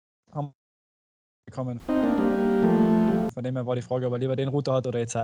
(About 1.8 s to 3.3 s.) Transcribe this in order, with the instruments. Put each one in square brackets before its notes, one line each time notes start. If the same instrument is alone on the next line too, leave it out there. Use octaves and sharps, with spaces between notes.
[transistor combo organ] C4 D#4
A#3 D4
G3 A#3
F3 A3
G3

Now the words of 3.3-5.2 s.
Von dem her war die Frage, ob er lieber den Router hat oder jetzt sein